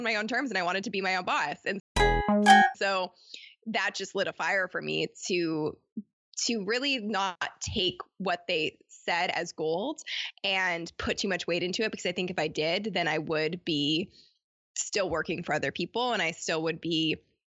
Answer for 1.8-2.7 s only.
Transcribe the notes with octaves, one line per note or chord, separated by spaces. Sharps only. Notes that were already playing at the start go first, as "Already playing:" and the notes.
E1 G#4 B5
G#3
F#4 G5 G#5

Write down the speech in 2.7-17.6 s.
so that just lit a fire for me to to really not take what they said as gold and put too much weight into it because I think if I did, then I would be still working for other people and I still would be